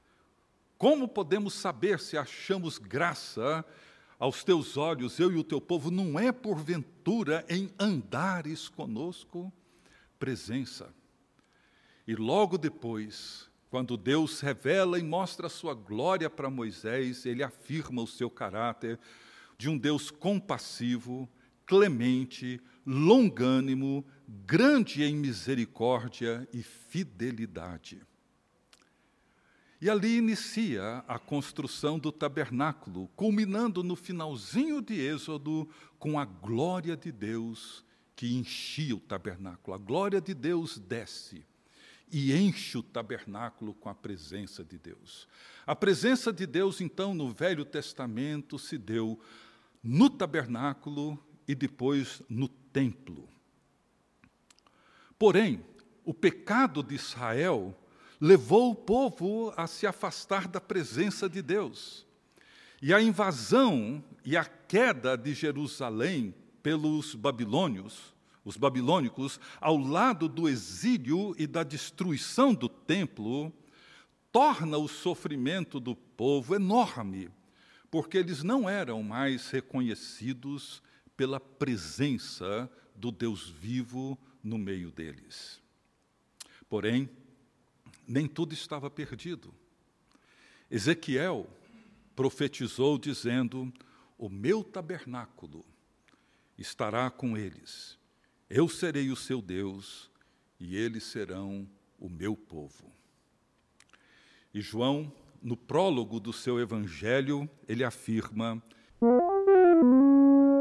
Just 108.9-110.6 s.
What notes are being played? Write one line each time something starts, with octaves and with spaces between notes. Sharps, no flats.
A#3
B3
F4
G4
G4
F#4
F4
E4
B3
C4
C#4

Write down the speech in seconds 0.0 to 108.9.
Como podemos saber se achamos graça aos teus olhos, eu e o teu povo, não é porventura em andares conosco presença. E logo depois, quando Deus revela e mostra a sua glória para Moisés, ele afirma o seu caráter de um Deus compassivo, clemente, longânimo, grande em misericórdia e fidelidade. E ali inicia a construção do tabernáculo, culminando no finalzinho de Êxodo com a glória de Deus que enchia o tabernáculo. A glória de Deus desce e enche o tabernáculo com a presença de Deus. A presença de Deus, então, no Velho Testamento se deu no tabernáculo e depois no templo. Porém, o pecado de Israel levou o povo a se afastar da presença de Deus. E a invasão e a queda de Jerusalém pelos babilônios, os babilônicos, ao lado do exílio e da destruição do templo, torna o sofrimento do povo enorme, porque eles não eram mais reconhecidos pela presença do Deus vivo no meio deles. Porém, nem tudo estava perdido. Ezequiel, profetizou dizendo: O meu tabernáculo estará com eles. Eu serei o seu Deus e eles serão o meu povo. E João, no prólogo do seu evangelho, ele afirma: